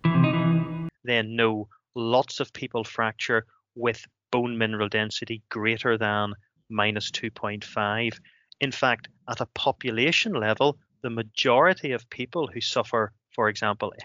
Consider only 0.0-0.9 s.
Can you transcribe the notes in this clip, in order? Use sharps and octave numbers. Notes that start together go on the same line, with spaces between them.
E3
C3
D#4
E3